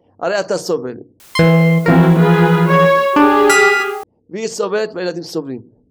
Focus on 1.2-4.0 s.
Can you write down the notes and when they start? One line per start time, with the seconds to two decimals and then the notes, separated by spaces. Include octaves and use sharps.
1.35 E3 C6
1.86 E3 F3 C4 E4 F#4 A#4
2.18 F4 G#4 B4
2.69 C#5
3.16 D4 G4 G#4
3.49 F6 B6 D#7